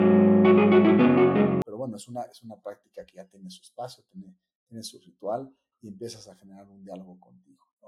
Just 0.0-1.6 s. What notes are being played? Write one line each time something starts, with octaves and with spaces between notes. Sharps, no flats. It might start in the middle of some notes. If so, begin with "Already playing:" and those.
Already playing: G#2 F#3
F#4
G#4
F#4
E4
F#2 C#3 F#3 B3
F#4
G#3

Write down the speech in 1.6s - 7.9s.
Pero bueno, es una, es una práctica que ya tiene su espacio, tiene, tiene su ritual y empiezas a generar un diálogo contigo.